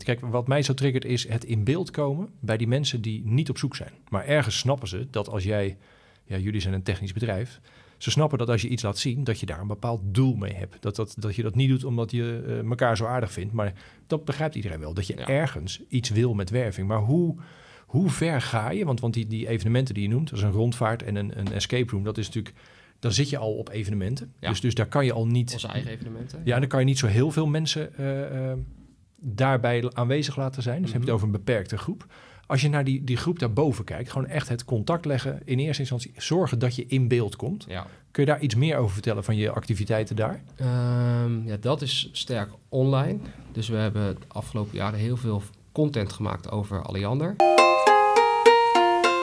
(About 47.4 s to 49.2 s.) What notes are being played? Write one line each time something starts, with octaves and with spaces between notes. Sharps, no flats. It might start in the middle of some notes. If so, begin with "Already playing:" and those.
Already playing: F4 D#5 G5
C5
G#4
A#4
A#4
F4
C5 F5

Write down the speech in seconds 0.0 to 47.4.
Kijk, wat mij zo triggert is het in beeld komen bij die mensen die niet op zoek zijn. Maar ergens snappen ze dat als jij, ja, jullie zijn een technisch bedrijf. Ze snappen dat als je iets laat zien, dat je daar een bepaald doel mee hebt. Dat, dat, dat je dat niet doet omdat je eh, elkaar zo aardig vindt. Maar dat begrijpt iedereen wel. Dat je Ja. ergens iets wil met werving. Maar hoe, hoe ver ga je? Want, want die, die evenementen die je noemt, dat is een rondvaart en een, een escape room. Dat is natuurlijk, dan zit je al op evenementen. Ja. Dus, dus daar kan je al niet... Onze eigen evenementen. Ja, en dan kan je niet zo heel veel mensen eh, eh, daarbij aanwezig laten zijn. Dus heb je het Mhm. over een beperkte groep. Als je naar die, die groep daarboven kijkt, gewoon echt het contact leggen. In eerste instantie zorgen dat je in beeld komt. Ja. Kun je daar iets meer over vertellen van je activiteiten daar? Ehm, ja, dat is sterk online. Dus we hebben de afgelopen jaren heel veel content gemaakt over Alliander.